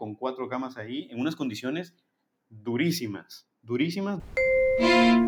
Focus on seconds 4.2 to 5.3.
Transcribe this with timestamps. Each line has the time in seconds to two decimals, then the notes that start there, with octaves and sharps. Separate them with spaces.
4.37 C5
4.79 A#3 E4 F4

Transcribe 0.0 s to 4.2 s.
con cuatro camas ahí, en unas condiciones durísimas, durísimas,